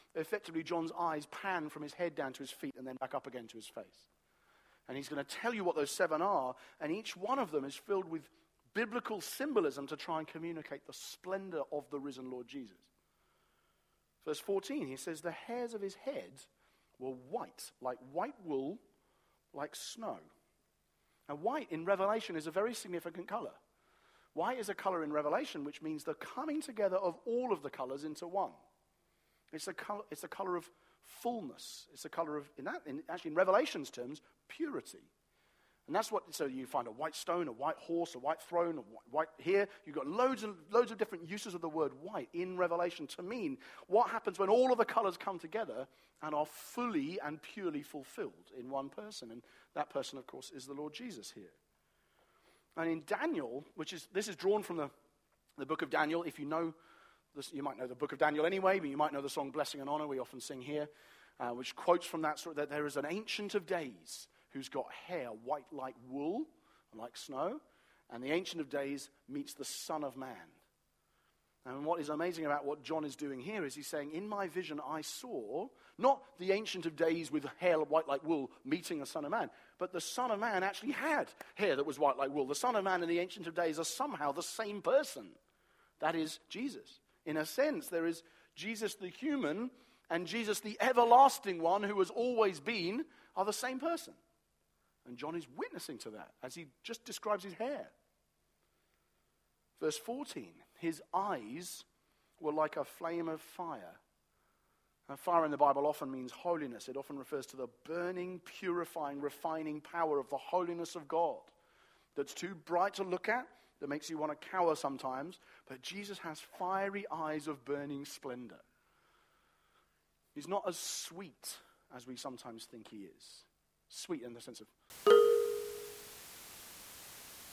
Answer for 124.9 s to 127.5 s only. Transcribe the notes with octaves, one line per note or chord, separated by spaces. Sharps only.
G#4 A#4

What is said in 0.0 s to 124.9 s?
Effectively, John's eyes pan from his head down to his feet and then back up again to his face. And he's going to tell you what those seven are, and each one of them is filled with biblical symbolism to try and communicate the splendor of the risen Lord Jesus. Verse 14, he says, The hairs of his head were white, like white wool, like snow. And white in Revelation is a very significant color. White is a color in Revelation which means the coming together of all of the colors into one. It's a color, it's a color of fullness. It's a color of, in that, in, actually in Revelation's terms, purity. And that's what, so you find a white stone, a white horse, a white throne, a white, here. You've got loads and loads of different uses of the word white in Revelation to mean what happens when all of the colors come together and are fully and purely fulfilled in one person. And that person, of course, is the Lord Jesus here. And in Daniel, which is, this is drawn from the, the book of Daniel. If you know, you might know the book of Daniel anyway, but you might know the song Blessing and Honor we often sing here, uh, which quotes from that story that there is an ancient of days who's got hair white like wool and like snow. And the Ancient of Days meets the Son of Man. And what is amazing about what John is doing here is he's saying, In my vision, I saw not the Ancient of Days with hair white like wool meeting the Son of Man, but the Son of Man actually had hair that was white like wool. The Son of Man and the Ancient of Days are somehow the same person. That is Jesus. In a sense, there is Jesus the human and Jesus the everlasting one who has always been are the same person. And John is witnessing to that as he just describes his hair. Verse 14 His eyes were like a flame of fire. Now, fire in the Bible often means holiness, it often refers to the burning, purifying, refining power of the holiness of God that's too bright to look at, that makes you want to cower sometimes. But Jesus has fiery eyes of burning splendor. He's not as sweet as we sometimes think he is. Sweet in the sense of